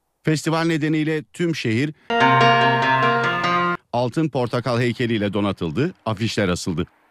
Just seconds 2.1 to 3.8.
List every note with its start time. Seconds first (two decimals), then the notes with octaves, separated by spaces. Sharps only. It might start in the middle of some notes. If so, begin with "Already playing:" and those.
Already playing: A#3
2.20 C3
2.41 A#3
2.61 C3
2.82 C3
3.02 A#3
3.23 F3
3.44 F3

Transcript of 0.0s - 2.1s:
Festival nedeniyle tüm şehir